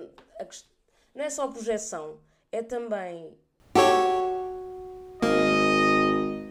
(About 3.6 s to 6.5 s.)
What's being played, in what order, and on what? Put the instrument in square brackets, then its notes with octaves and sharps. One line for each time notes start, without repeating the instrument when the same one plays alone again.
[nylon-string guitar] F#4 [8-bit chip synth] G4 A4 C#5
[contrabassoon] G#1 [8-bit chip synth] A#3 [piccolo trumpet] D#5